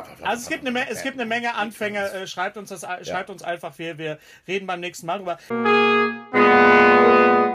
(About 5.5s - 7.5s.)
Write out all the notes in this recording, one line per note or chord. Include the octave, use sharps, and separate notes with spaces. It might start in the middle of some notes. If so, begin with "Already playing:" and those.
Already playing: B2 A#3
G#4
A#2 G#3 B3
A#4